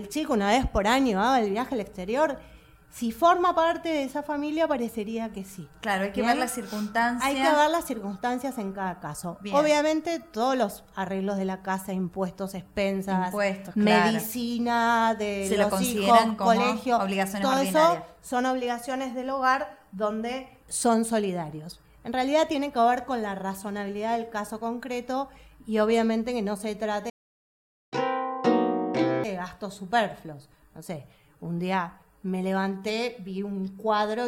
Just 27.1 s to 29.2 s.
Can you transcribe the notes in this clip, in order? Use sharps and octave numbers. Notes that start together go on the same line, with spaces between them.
C4 A#4 B4 G5
F#3 A#3 B3 D#4
C3 E4 G4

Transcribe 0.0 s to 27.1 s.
el chico una vez por año haga el viaje al exterior? Si forma parte de esa familia, parecería que sí. claro, hay que Bien. ver las circunstancias. Hay que ver las circunstancias en cada caso. Bien. Obviamente, todos los arreglos de la casa, impuestos, expensas, Impuestos, claro. medicina de Se lo los consideran hijos, como colegio, obligaciones todo ordinarias. eso son obligaciones del hogar donde son solidarios. En realidad tiene que ver con la razonabilidad del caso concreto y obviamente que no se trate